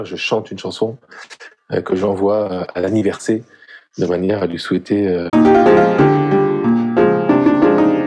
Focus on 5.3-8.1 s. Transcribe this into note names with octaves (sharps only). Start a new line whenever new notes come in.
A#2 D#4
G4
F4
F3 G#3
F4
D3 G4
G3
A#2
F3 G#3
C3 D4
D4
F3 G#3 D4
D#4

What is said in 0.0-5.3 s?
je chante une chanson euh, que j'envoie à l'anniversaire de manière à lui souhaiter